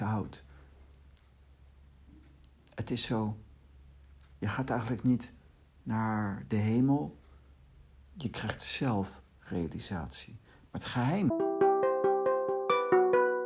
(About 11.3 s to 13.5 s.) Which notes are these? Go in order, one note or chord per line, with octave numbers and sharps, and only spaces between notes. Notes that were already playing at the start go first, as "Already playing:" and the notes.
Already playing: E4
G4
G4
C5
G4
C5
G4
B4 D6
F#4
B4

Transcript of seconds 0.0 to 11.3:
hout. Het is zo, je gaat eigenlijk niet naar de hemel, je krijgt zelf realisatie. Het geheim